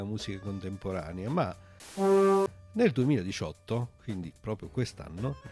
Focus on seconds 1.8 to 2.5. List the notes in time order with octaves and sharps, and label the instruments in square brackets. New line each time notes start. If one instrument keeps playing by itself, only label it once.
[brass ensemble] G3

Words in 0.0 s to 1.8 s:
musica contemporanea, ma